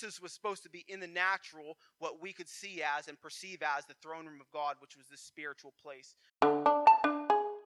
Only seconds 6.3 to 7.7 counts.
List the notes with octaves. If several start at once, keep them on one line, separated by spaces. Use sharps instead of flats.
D3
D4
A5
D4
G#4